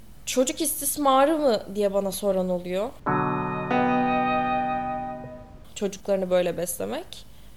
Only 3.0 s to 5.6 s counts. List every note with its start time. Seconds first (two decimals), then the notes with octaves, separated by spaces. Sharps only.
3.06 B2 D3 F#3 D#5
3.71 B3 G5